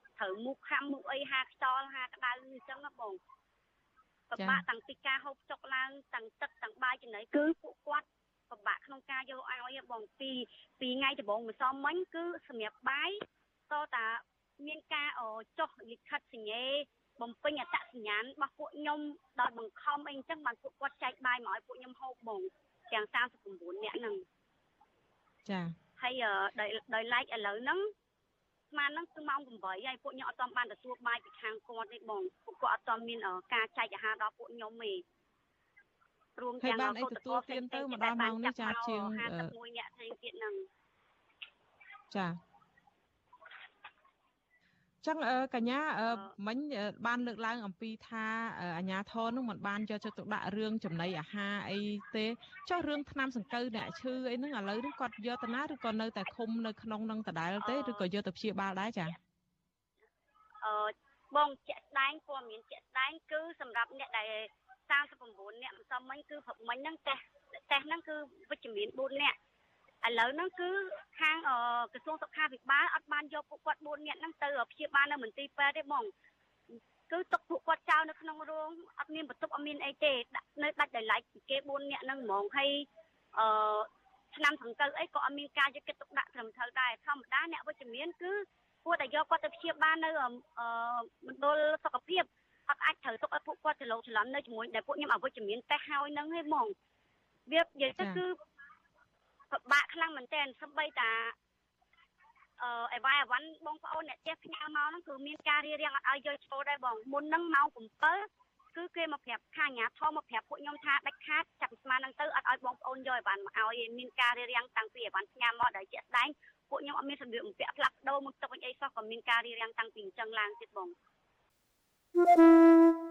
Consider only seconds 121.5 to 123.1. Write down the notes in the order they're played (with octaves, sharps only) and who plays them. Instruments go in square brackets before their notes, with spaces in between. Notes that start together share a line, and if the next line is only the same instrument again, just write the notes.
[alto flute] F4
F5
E4